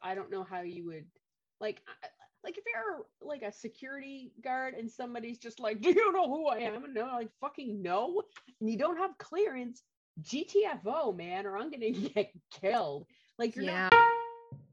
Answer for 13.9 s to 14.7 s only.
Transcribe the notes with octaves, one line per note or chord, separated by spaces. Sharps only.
A#4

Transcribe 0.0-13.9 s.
I don't know how you would like, I- like if you're like a security guard and somebody's just like, do you know who I am? And no, like fucking no, and you don't have clearance. GTFO, man, or I'm gonna get killed. Like you're Yeah.